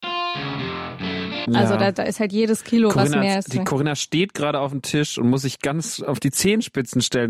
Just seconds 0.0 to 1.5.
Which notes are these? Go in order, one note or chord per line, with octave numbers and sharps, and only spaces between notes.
F4
D2 C#3
F2 C3
F#2 A3
D4 F4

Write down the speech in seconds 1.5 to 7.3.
Ja. Also da, da ist halt jedes Kilo was Corinna, mehr hat- ist. die Corinna steht gerade auf dem Tisch und muss sich ganz auf die Zehenspitzen stellen,